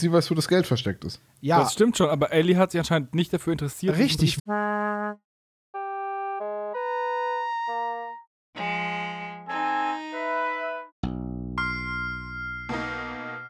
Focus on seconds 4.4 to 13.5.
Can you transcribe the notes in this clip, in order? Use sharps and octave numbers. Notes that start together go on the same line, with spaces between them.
G#3
G4
G#3
B4 A#5
A#3
F3 G#3
C4 D#4 A4 G#5
B4 E5
B1
C6 F6 C7
B2 A#3 D#4